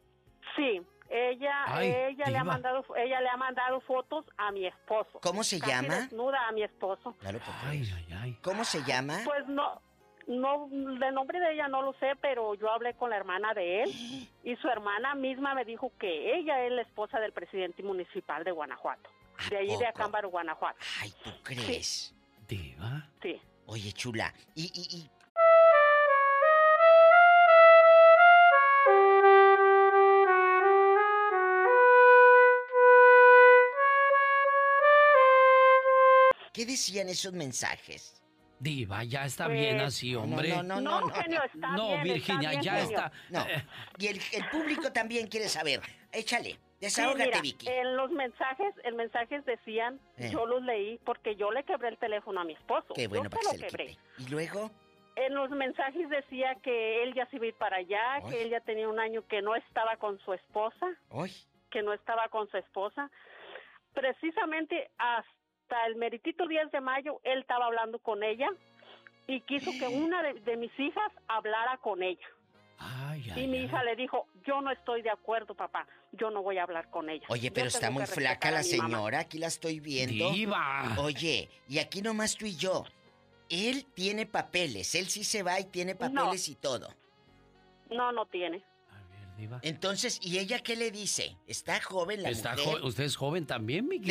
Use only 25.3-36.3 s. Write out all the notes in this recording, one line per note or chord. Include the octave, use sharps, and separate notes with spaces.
E5
D5
C#5
D#5
E5
F5
E5
E5
F5
C#5
G4
G4
G4
G4
F#4
G4
G#4
F#4
B4
B4
C#5
C#5
C#5
D5
C5
C5